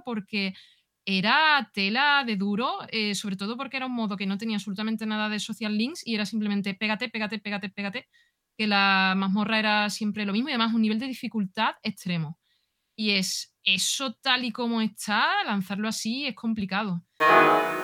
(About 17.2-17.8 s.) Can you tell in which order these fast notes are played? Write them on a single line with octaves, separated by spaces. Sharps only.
D#3 E3 G#3 F#3 B3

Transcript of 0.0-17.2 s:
porque era tela de duro, eh, sobre todo porque era un modo que no tenía absolutamente nada de social links y era simplemente pégate, pégate, pégate, pégate, que la mazmorra era siempre lo mismo y además un nivel de dificultad extremo. Y es eso tal y como está, lanzarlo así es complicado.